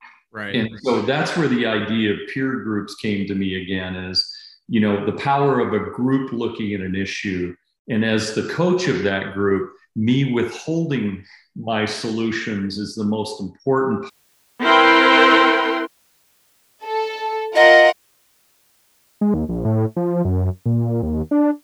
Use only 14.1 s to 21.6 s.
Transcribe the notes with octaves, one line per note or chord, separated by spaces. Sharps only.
C4 E4 A#4 B4 G5 C6
A4
F4 A#4 D#5 F#5
G#3
D#2
A#1
A2
F3
F#2
A#2
D#2
D4